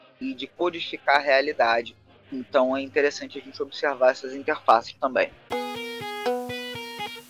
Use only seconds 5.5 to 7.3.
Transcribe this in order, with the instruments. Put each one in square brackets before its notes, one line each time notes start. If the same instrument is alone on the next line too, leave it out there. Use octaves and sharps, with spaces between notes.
[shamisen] B3 [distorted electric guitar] G#4
[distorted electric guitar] A#4
G#4
[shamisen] B3
[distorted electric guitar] B4
A#4
G#4
A#4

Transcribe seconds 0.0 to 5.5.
e de codificar a realidade então é interessante a gente observar essas interfaces também.